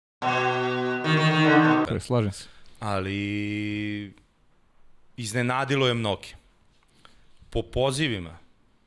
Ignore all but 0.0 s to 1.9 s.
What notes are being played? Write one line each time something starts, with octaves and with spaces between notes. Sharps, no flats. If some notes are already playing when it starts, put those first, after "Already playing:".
B2
D#3
D#3
D#3
D3
D#3
B2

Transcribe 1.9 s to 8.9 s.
Tako je, slažem se. Ali iznenadilo je mnoge. Po pozivima,